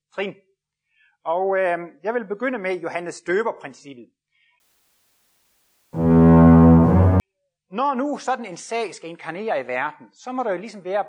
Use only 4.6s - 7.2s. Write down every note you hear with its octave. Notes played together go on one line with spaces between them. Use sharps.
E2
F#2